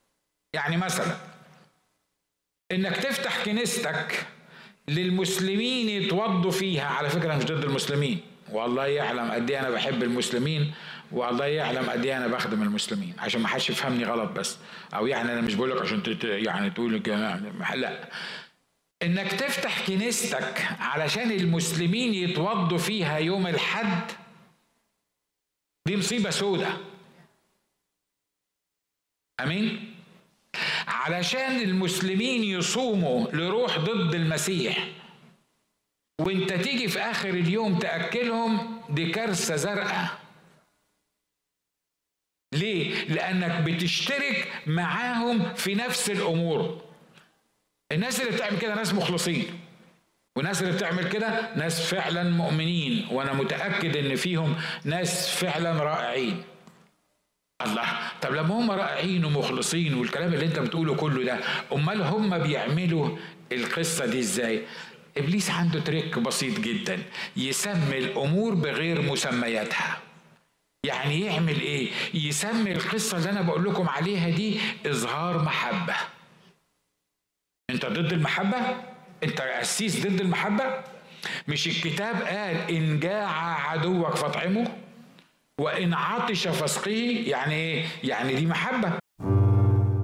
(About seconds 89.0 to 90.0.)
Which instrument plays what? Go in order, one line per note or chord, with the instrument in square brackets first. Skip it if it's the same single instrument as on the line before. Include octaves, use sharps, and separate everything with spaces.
[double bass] G2 A#2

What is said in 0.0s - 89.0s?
يعني مثلا إنك تفتح كنيستك للمسلمين يتوضوا فيها. على فكرة مش ضد المسلمين. والله يعلم قد إيه أنا بحب المسلمين والله يعلم قد إيه أنا بخدم المسلمين. عشان ما حدش يفهمني غلط بس. أو يعني أنا مش بقول لك عشان يعني تقول لا. إنك تفتح كنيستك علشان المسلمين يتوضوا فيها يوم الحد دي مصيبة سودة. أمين؟ علشان المسلمين يصوموا لروح ضد المسيح. وانت تيجي في آخر اليوم تأكلهم دي كارثة زرقاء. ليه؟ لأنك بتشترك معاهم في نفس الأمور. الناس اللي بتعمل كده ناس مخلصين. والناس اللي بتعمل كده ناس فعلا مؤمنين. وأنا متأكد إن فيهم ناس فعلا رائعين. الله. طب لما هم رائعين ومخلصين والكلام اللي انت بتقوله كله ده امال هم بيعملوا القصة دي إزاي؟ إبليس عنده تريك بسيط جدا يسمي الأمور بغير مسمياتها. يعني يعمل إيه؟ يسمي القصة اللي أنا بقول لكم عليها دي إظهار محبة. أنت ضد المحبة؟ أنت قسيس ضد المحبة؟ مش الكتاب قال إن جاع عدوك فاطعمه؟ وإن عطش فاسقيه يعني إيه؟ يعني دي محبة.